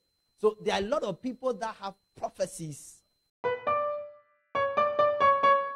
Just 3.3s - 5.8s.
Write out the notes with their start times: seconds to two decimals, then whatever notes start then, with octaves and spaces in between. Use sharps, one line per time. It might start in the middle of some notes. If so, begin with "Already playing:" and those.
3.44 B4 B5
3.67 D5 D6
4.55 C#5 C#6
4.77 D5 D6
4.99 D5 D6
5.20 C#5 C#6
5.43 C#5 C#6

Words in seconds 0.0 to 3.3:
So there are a lot of people that have prophecies